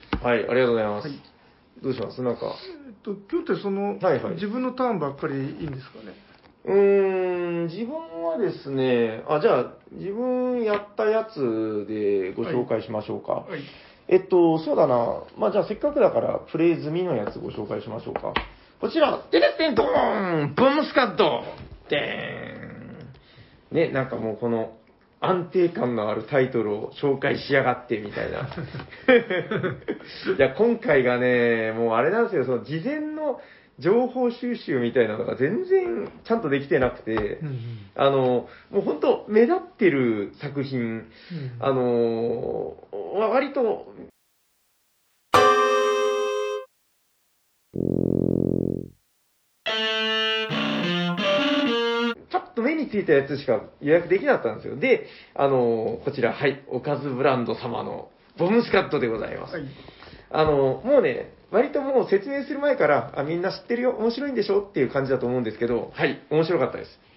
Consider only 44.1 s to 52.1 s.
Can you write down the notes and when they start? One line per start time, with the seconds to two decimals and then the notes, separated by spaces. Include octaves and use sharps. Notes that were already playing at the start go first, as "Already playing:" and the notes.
45.34 B3 C4 G#4 C5 D5 D6
47.74 F1
49.67 A4 E5
50.50 D#3 A3
50.83 F3
51.19 G#3 D5
51.38 C#4 D4
51.67 A#3